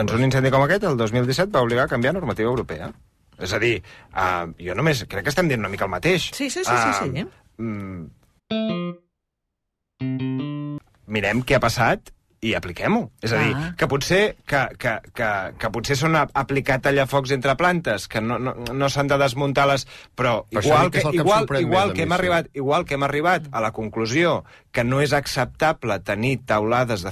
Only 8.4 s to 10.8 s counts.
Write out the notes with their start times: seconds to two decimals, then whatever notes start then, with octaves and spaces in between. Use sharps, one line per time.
8.51 A3
8.69 F3
10.01 C3
10.20 C3
10.39 D3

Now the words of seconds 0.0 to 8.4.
doncs un incendi com aquest, el 2017, va obligar a canviar normativa europea. És a dir, uh, jo només crec que estem dient una mica el mateix. Sí, sí, sí, sí, sí, eh? mm,